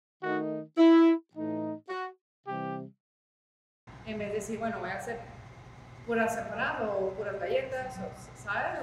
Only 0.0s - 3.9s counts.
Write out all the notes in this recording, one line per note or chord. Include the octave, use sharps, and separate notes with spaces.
D#3 A3 D#4 F#4
E4
A2 E3 A3 D#4
F#4
C3 E3 G3 G4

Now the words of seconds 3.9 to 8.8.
en vez de decir, bueno, voy a hacer puras separado o puras galletas, o, ¿sabes?